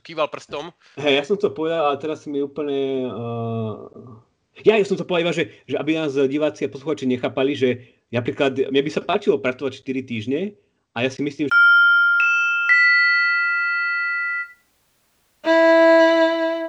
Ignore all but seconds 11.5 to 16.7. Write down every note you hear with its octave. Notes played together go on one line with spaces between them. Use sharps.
F6
E7
B6
E4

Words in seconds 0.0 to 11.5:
kýval prstom. Hej, ja som to povedal, ale teraz si mi úplne... Uh... Ja, ja som to povedal že, že aby nás diváci a posluchači nechápali, že napríklad, mne by sa páčilo pracovať 4 týždne a ja si myslím,